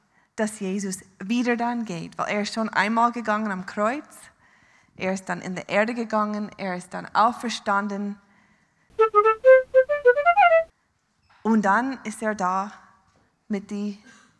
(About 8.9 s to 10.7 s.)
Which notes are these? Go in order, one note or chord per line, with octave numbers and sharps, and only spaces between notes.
A4
G#4
A4
C5
C5
D5
B4
D5
F5
G#5
F5
E5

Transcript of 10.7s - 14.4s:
Und dann ist er da mit den